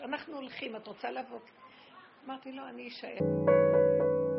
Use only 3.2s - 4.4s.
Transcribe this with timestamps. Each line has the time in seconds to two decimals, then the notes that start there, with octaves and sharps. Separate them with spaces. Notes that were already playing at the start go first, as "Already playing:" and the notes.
Already playing: F#2 D#3 G#3 B4 C#5
3.47 B4 C#5
3.73 B4 C#5
4.00 B4 C#5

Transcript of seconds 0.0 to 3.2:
אנחנו הולכים, את רוצה לבוא? אמרתי, לא, אני אשאר.